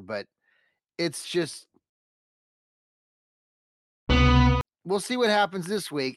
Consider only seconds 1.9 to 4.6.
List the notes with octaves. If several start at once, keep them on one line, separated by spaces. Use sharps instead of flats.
C#2 C3 B3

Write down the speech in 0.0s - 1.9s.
But it's just